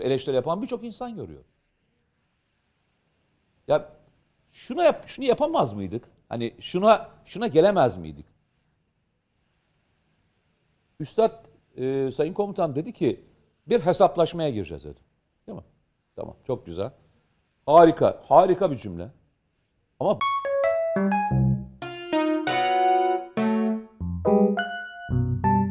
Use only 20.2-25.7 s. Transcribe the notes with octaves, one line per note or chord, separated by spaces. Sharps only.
C#6
C#5
E5
G3
G#5
C2
F4
D#4
F#3 B3 F4 F#5
F#3 A3
F2
G3 G#3 G4 G#4 B4 D#5
F5 F#6
A#1 F#2 B2
F#2 B2 G3 A5